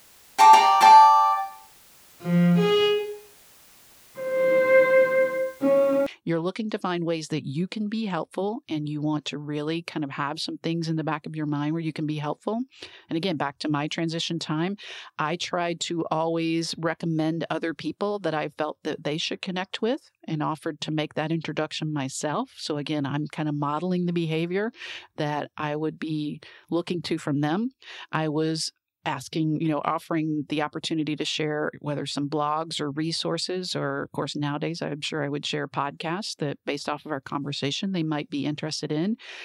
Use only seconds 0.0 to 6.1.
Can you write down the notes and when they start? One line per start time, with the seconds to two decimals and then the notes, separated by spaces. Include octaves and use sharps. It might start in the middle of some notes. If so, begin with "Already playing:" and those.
0.39 G5 A5 A#5 D6
0.53 D5 G5 A#5
0.81 D5 G5 A5 D6
2.21 F3
2.58 G#4
4.20 C5
5.62 C#4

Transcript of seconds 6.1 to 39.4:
You're looking to find ways that you can be helpful and you want to really kind of have some things in the back of your mind where you can be helpful. And again, back to my transition time, I tried to always recommend other people that I felt that they should connect with and offered to make that introduction myself. So again, I'm kind of modeling the behavior that I would be looking to from them. I was asking, you know, offering the opportunity to share whether some blogs or resources, or of course, nowadays, I'm sure I would share podcasts that based off of our conversation they might be interested in.